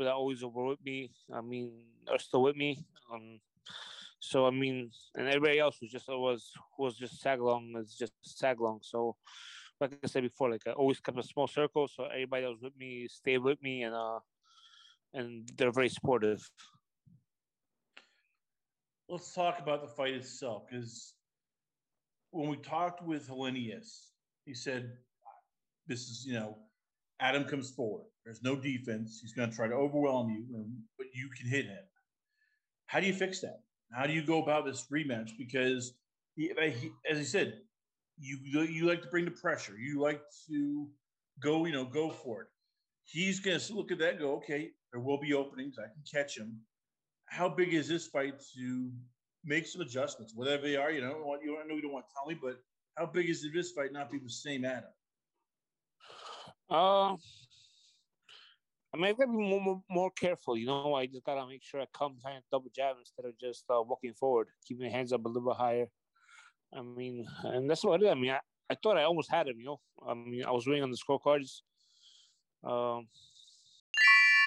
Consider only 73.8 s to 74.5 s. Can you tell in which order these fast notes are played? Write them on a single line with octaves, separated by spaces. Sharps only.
F7 A6 B6 D7 C#6